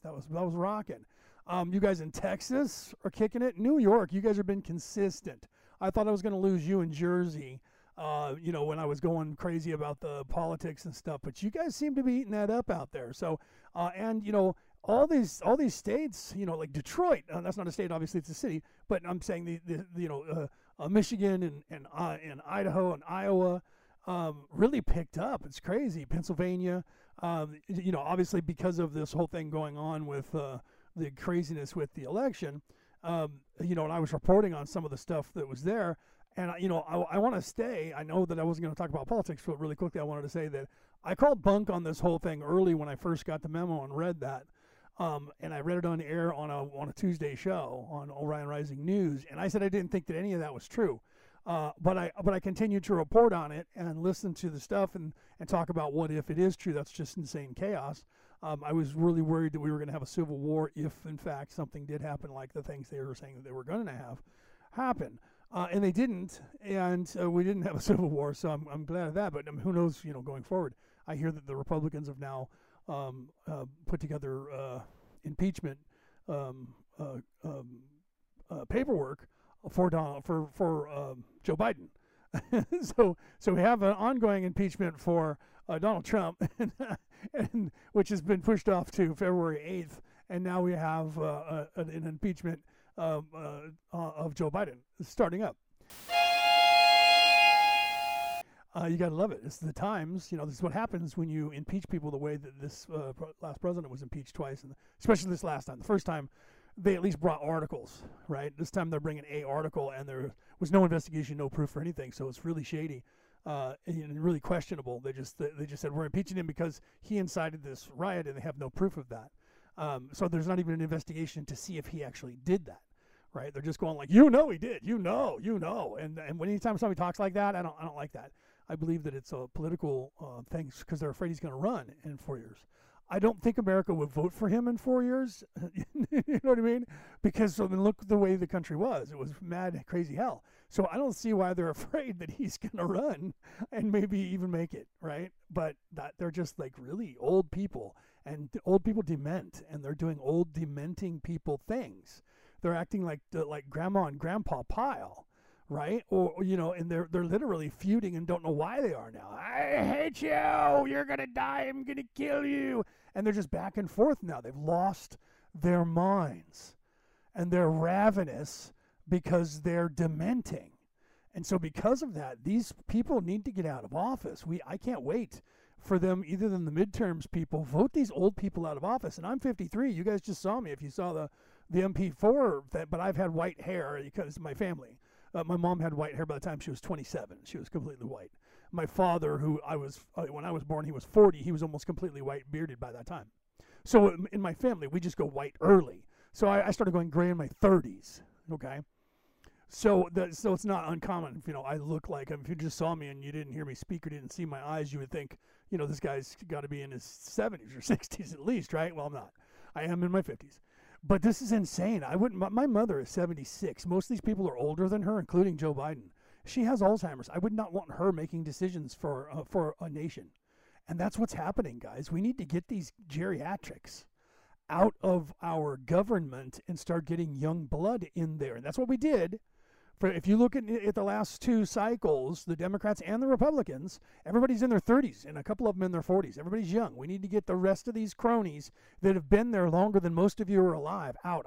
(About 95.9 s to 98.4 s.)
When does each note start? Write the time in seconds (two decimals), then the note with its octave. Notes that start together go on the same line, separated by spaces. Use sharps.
96.10 F5 G#5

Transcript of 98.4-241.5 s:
Uh, you got to love it. It's the times. You know, this is what happens when you impeach people the way that this uh, last president was impeached twice, and especially this last time. The first time they at least brought articles, right? This time they're bringing a article, and there was no investigation, no proof for anything, so it's really shady uh, and really questionable. They just they just said we're impeaching him because he incited this riot, and they have no proof of that. Um, so there's not even an investigation to see if he actually did that, right? They're just going like, you know, he did, you know, you know, and and when anytime somebody talks like that, I don't I don't like that. I believe that it's a political uh, thing because they're afraid he's going to run in four years. I don't think America would vote for him in four years. you know what I mean? Because I mean, look the way the country was. It was mad, crazy hell. So I don't see why they're afraid that he's going to run and maybe even make it, right? But that they're just like really old people, and old people dement, and they're doing old dementing people things. They're acting like like grandma and grandpa Pyle right? Or you know, and they're they're literally feuding and don't know why they are now. I hate you. You're gonna die. I'm gonna kill you. And they're just back and forth now. They've lost their minds, and they're ravenous because they're dementing. And so because of that, these people need to get out of office. We I can't wait for them either than the midterms people vote these old people out of office. And I'm 53. You guys just saw me if you saw the the MP4 that, but I've had white hair because my family. Uh, my mom had white hair by the time she was 27. She was completely white. My father, who I was uh, when I was born, he was 40. He was almost completely white, bearded by that time. So in my family, we just go white early. So I, I started going gray in my 30s. Okay. So that so it's not uncommon. If, You know, I look like if you just saw me and you didn't hear me speak or didn't see my eyes, you would think, you know, this guy's got to be in his 70s or 60s at least, right? Well, I'm not. I am in my 50s. But this is insane. I wouldn't. My, mother is 76. Most of these people are older than her, including Joe Biden. She has Alzheimer's. I would not want her making decisions for uh, for a nation, and that's what's happening, guys. We need to get these geriatrics out of our government and start getting young blood in there, and that's what we did for if you look at, at the last two cycles, the Democrats and the Republicans, everybody's in their 30s and a couple of them in their 40s. Everybody's young. We need to get the rest of these cronies that have been there longer than most of you are alive out.